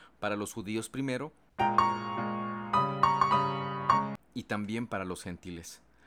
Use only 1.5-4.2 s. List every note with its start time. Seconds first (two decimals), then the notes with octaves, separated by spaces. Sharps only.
1.59 A#2 G#3 G5 A#5
1.78 A#5 C#6
2.17 A#2 G#3
2.73 C#3 G3 B5 D#6
3.03 A#5 C#6
3.21 C#6
3.31 C#3 G3 B5 D#6
3.89 C#3 G#3 A#5 C#6